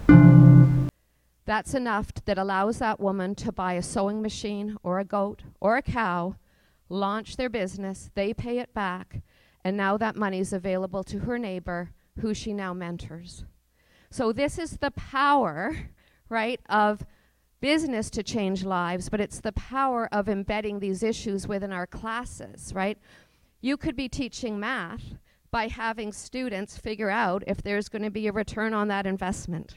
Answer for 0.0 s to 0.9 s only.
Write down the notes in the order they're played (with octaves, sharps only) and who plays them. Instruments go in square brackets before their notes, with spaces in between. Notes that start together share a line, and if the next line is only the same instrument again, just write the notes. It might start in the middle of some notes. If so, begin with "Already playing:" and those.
[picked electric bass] C3 E3 F3 D4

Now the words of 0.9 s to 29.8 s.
That's enough that allows that woman to buy a sewing machine or a goat or a cow, launch their business, they pay it back, and now that money is available to her neighbor who she now mentors. So this is the power, right, of business to change lives, but it's the power of embedding these issues within our classes, right? You could be teaching math by having students figure out if there's going to be a return on that investment,